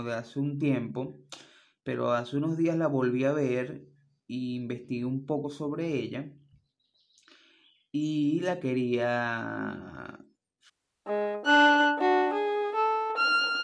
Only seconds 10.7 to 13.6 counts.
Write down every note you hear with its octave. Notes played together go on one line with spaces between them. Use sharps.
G#3
D4 F#6
D4 F#4
G#4
A4
F6